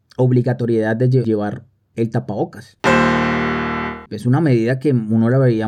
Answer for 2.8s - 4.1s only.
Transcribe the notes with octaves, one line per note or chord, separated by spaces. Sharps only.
D#1 D#2 C5